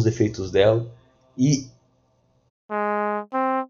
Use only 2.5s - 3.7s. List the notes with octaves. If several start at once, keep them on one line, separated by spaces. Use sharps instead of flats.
G#3
C4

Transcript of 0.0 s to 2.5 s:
defeitos dela e